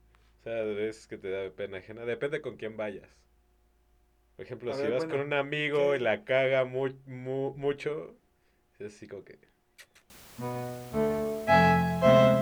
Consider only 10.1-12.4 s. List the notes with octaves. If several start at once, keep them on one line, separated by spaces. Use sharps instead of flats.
B2 B3
D2 D3 A3
F2 C3 F3 A3 E5 G#5
D2 C3 G#3 B3 C5 E5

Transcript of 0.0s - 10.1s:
O sea, de veces que te da pena ajena. Depende con quién vayas. Por ejemplo, A si ver, vas bueno, con un amigo ¿qué? y la caga mu- mu- mucho, es así como que...